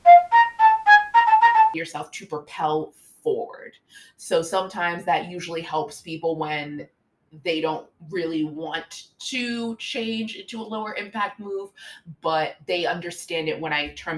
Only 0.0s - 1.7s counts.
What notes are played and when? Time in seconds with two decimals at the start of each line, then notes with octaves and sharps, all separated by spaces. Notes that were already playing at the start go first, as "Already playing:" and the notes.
0.05 F5
0.32 A#5
0.59 A5
0.86 G#5
1.14 A#5
1.27 A5
1.41 A#5
1.54 A5